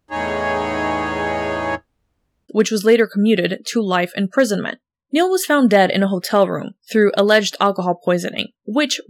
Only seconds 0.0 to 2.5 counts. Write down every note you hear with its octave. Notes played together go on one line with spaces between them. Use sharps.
E2 A2 D#4 G#4 C#5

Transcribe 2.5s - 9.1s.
which was later commuted to life imprisonment. Neil was found dead in a hotel room through alleged alcohol poisoning, which